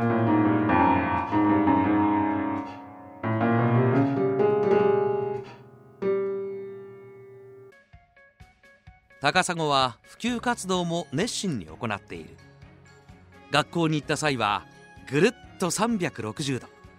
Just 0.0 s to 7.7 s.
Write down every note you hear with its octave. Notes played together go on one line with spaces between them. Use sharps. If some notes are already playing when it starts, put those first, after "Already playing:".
Already playing: A#2
A2
G#2
G2
F2
F#2
G#2
G#2
G2
F#2
G#2
A2
A#2
B2
C3
C#3
G3
G#3
G3
G#3
G3
G3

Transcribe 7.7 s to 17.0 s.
高砂は普及活動も熱心に行っている。学校に行った際は ぐるっと360度